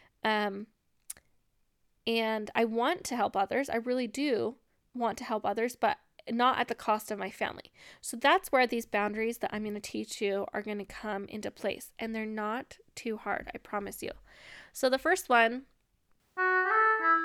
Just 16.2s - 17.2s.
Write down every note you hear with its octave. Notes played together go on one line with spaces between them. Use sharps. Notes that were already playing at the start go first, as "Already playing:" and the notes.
F#4
G4
A4
E4